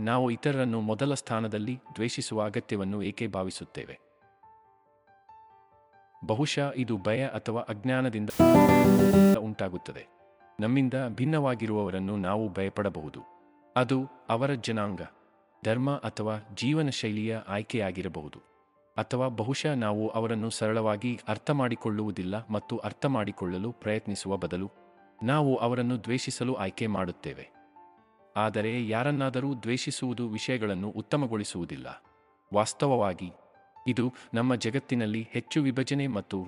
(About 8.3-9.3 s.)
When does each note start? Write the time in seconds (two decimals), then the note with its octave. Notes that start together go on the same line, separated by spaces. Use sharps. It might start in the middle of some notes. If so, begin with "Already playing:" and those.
8.39 B2 E4
8.54 G3 D4
8.69 B2 D4
8.84 G3
8.99 G3
9.13 G3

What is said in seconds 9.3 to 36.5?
ಉಂಟಾಗುತ್ತದೆ. ನಮ್ಮಿಂದ ಭಿನ್ನವಾಗಿರುವವರನ್ನು ನಾವು ಭಯಪಡಬಹುದು. ಅದು ಅವರ ಜನಾಂಗ, ಧರ್ಮ ಅಥವಾ ಜೀವನ ಶೈಲಿಯ ಆಯ್ಕೆಯಾಗಿರಬಹುದು. ಅಥವಾ ಬಹುಶಃ ನಾವು ಅವರನ್ನು ಸರಳವಾಗಿ ಅರ್ಥ ಮಾಡಿಕೊಳ್ಳುವುದಿಲ್ಲ ಮತ್ತು ಅರ್ಥ ಮಾಡಿಕೊಳ್ಳಲು ಪ್ರಯತ್ನಿಸುವ ಬದಲು ನಾವು ಅವರನ್ನು ದ್ವೇಷಿಸಲು ಆಯ್ಕೆ ಮಾಡುತ್ತೇವೆ. ಆದರೆ ಯಾರನ್ನಾದರೂ ದ್ವೇಷಿಸುವುದು ವಿಷಯಗಳನ್ನು ಉತ್ತಮಗೊಳಿಸುವುದಿಲ್ಲ. ವಾಸ್ತವವಾಗಿ, ಇದು ನಮ್ಮ ಜಗತ್ತಿನಲ್ಲಿ ಹೆಚ್ಚು ವಿಭಜನೆ ಮತ್ತು